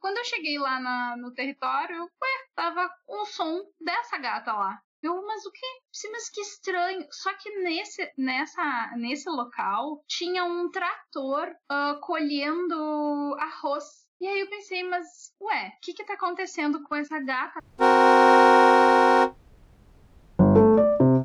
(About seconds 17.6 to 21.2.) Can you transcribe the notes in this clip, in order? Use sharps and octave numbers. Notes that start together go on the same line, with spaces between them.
C4 F#4 A#4
G1
A3
D5
C3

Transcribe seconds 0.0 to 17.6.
Quando eu cheguei lá na- no território, ué, tava o som dessa gata lá. Eu, mas o que? Sim, mas que estranho. Só que nesse, nessa, nesse local tinha um trator ah, colhendo arroz. E aí eu pensei, mas, ué, o que que tá acontecendo com essa gata?